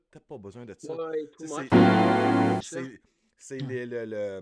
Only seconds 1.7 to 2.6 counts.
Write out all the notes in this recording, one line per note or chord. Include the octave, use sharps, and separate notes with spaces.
A2 F#3 A#3 B3 C#4 F4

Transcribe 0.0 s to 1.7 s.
T'as pas besoin de ça.